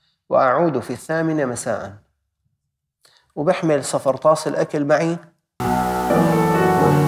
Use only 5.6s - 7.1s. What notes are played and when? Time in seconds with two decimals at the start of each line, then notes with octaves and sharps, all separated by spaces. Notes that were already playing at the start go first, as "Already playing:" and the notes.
Already playing: B1 B2 F#5
6.10 F#1 F#2 E3 D5
6.32 A4
6.55 F#4
6.77 F#1 F#2 D3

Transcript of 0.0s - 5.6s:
وأعود في الثامنة مساء. وبحمل سفرطاس الأكل معي